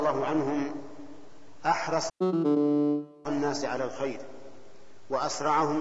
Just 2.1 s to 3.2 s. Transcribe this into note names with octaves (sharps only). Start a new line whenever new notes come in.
F#3
E3
D3
D3